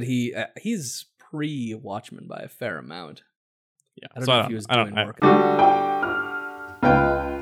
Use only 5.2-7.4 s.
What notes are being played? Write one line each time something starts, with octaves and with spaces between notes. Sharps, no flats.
D3 G3 F#4
G5
F6
C#2 F4 B4 G5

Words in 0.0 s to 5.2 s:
he uh, he's pre Watchmen by a fair amount. Yeah, I don't so know if he was I don't- doing I- work